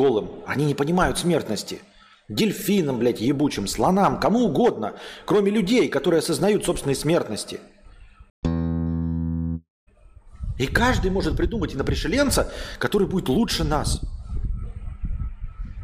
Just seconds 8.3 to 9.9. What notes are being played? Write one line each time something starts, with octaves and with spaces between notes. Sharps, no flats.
E2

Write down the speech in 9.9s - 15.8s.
И каждый может придумать инопришеленца, который будет лучше нас.